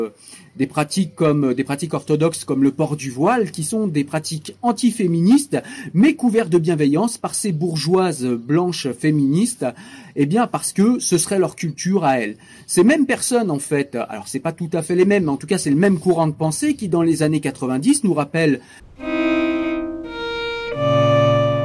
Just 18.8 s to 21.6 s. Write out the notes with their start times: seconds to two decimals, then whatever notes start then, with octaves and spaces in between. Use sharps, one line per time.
19.01 C4 D#4 E4
20.08 A#4
20.76 A#2 C#3 D5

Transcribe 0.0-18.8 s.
des pratiques comme des pratiques orthodoxes comme le port du voile, qui sont des pratiques antiféministes, mais couvertes de bienveillance par ces bourgeoises blanches féministes, eh bien parce que ce serait leur culture à elles. Ces mêmes personnes, en fait, alors c'est pas tout à fait les mêmes, mais en tout cas c'est le même courant de pensée qui, dans les années 90, nous rappelle